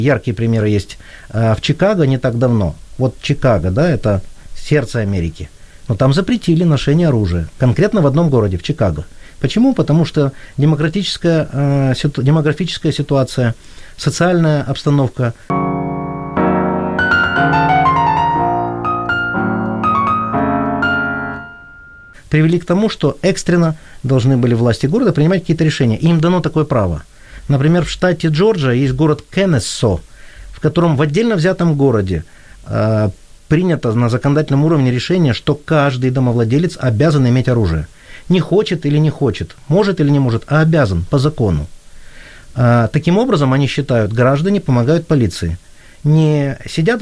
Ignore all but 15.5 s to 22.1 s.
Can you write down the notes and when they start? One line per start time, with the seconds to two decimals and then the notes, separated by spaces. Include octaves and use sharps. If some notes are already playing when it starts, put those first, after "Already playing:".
Already playing: D#2 C#3 F#3 C#6
16.37 F2 D#3 F#3 A#3
16.99 F#6
17.11 F6
17.24 F6
17.36 D#2 C#3 F3 F#6
17.53 A5
17.69 F#5
17.85 C6
17.96 A#5
18.06 A5
18.17 A#5
18.35 A#1 A#2 F3
18.85 D#6
19.09 F6
19.34 A1 A2 F#3
19.84 D#6
19.95 C#6
20.07 D#6
20.33 F2 C#3 A3
20.82 F6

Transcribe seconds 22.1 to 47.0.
привели к тому, что экстренно должны были власти города принимать какие-то решения. Им дано такое право. Например, в штате Джорджия есть город Кеннессо, в котором в отдельно взятом городе э, принято на законодательном уровне решение, что каждый домовладелец обязан иметь оружие. Не хочет или не хочет, может или не может, а обязан по закону. Э, таким образом, они считают, граждане помогают полиции. Не сидят